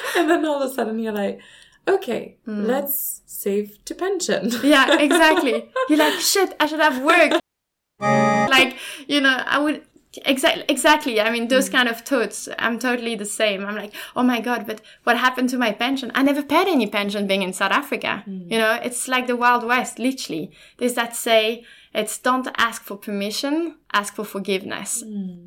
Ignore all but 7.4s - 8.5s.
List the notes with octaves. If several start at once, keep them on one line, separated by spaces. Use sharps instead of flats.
C#3 G3 A3 G#4 D#5 D6